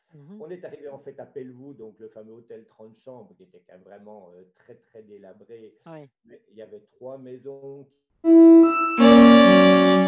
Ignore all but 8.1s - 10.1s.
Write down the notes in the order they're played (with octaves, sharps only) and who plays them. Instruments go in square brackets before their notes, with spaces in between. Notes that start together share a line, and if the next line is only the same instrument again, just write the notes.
[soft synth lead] E4
E6
[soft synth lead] A#3 [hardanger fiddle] C#4 D5
[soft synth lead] F#3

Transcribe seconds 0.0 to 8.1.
Mhm. On est arrivé en fait à Pelvoux, donc le fameux hôtel 30 chambres, qui était quand même vraiment euh, très, très délabré. Il y avait trois maisons